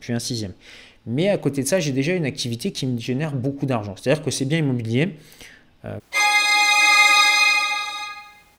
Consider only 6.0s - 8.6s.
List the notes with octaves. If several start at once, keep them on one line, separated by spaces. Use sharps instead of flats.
G#5 D#6 C7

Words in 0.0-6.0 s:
puis un sixième. Mais à côté de ça, j'ai déjà une activité qui me génère beaucoup d'argent. C'est-à-dire que ces biens immobiliers euh,